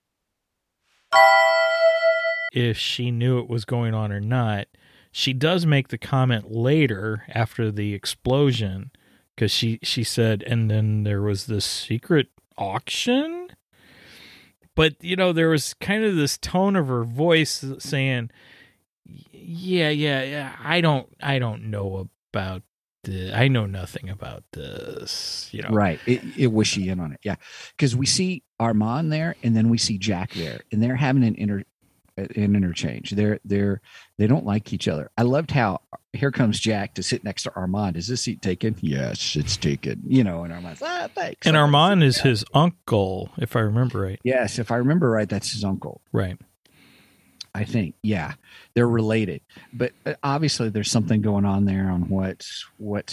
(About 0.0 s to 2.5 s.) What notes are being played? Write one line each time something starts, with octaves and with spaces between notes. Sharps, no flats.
E5 G5 B5 C#6 F6 B6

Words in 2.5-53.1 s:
if she knew it was going on or not. She does make the comment later after the explosion because she she said, and then there was this secret auction. But you know, there was kind of this tone of her voice saying, yeah, yeah, yeah. I don't, I don't know about the. I know nothing about this. You know, Right. It, it wishy in on it. Yeah. Because we see Armand there and then we see Jack there and they're having an inter an interchange. They're they're they don't like each other. I loved how here comes Jack to sit next to Armand. Is this seat taken? Yes, it's taken. You know, and Armand's ah thanks. And Armand is down." his uncle, if I remember right. Yes, if I remember right, that's his uncle. Right. I think. Yeah, they're related, but uh, obviously there's something going on there on what's what's